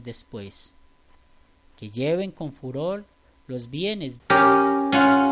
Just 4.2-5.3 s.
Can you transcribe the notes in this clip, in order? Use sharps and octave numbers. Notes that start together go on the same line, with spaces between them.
C#4 G4 A#4
C#4 F4 F#5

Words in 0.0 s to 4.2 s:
después, que lleven con furor los bienes,